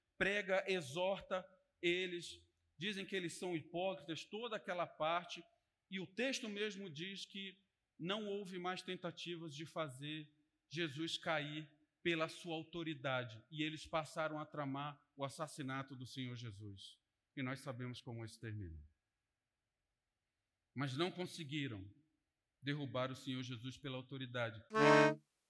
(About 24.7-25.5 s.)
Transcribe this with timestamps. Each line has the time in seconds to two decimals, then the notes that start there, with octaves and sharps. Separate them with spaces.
24.73 A3
24.78 D3
24.82 D#4